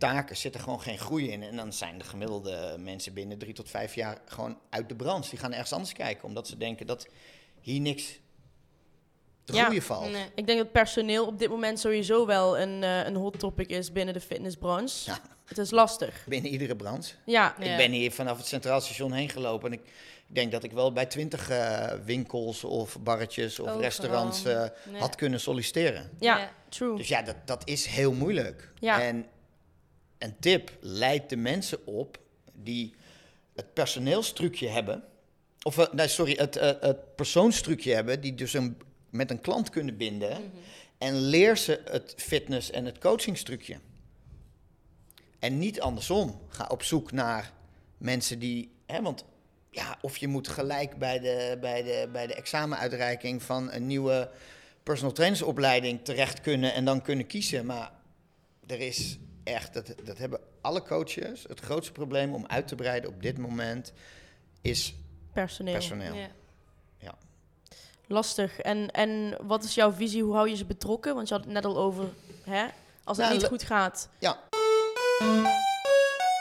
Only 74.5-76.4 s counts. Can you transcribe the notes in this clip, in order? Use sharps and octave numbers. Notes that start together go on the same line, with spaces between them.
A4
B4
A3
G5
C#5
F#5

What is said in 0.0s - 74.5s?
taken, zit er gewoon geen groei in. En dan zijn de gemiddelde mensen binnen drie tot vijf jaar gewoon uit de branche. Die gaan ergens anders kijken, omdat ze denken dat hier niks te Ja, groeien valt. Nee. Ik denk dat personeel op dit moment sowieso wel een, eh, een hot topic is binnen de fitnessbranche. Ja. Het is lastig. Binnen iedere branche. Ja, Ja. Ik ben hier vanaf het Centraal Station heen gelopen en ik denk dat ik wel bij twintig eh, winkels of barretjes of Overal. restaurants eh, had kunnen solliciteren. ja, Ja. true. Dus ja, dat, dat is heel moeilijk. Ja. En een tip, leid de mensen op die het personeelstrucje hebben. Of, eh, nee, sorry, het, het persoonstrucje hebben, die dus een met een klant kunnen binden. En leer ze het fitness- en het coachingstrucje. En niet andersom. Ga op zoek naar mensen die. Hè, want ja, of je moet gelijk bij de, bij, de, bij de examenuitreiking van een nieuwe personal trainersopleiding terecht kunnen en dan kunnen kiezen. Maar er is echt, dat, dat hebben alle coaches. Het grootste probleem om uit te breiden op dit moment is Personeel. personeel. Ja. Ja. Lastig. En, en wat is jouw visie? Hoe hou je ze betrokken? Want je had het net al over, hè? Als het Nou, niet goed gaat. Ja,